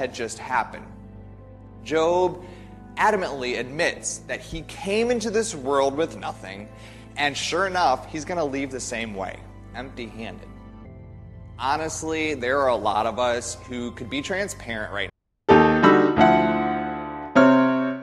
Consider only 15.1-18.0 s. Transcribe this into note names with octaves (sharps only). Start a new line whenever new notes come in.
D#2 D#4 G4 A4
D3 G3 D#4 F#4 B5 E6
D2 F3 E4 F#5
C3 C4 C#5 F6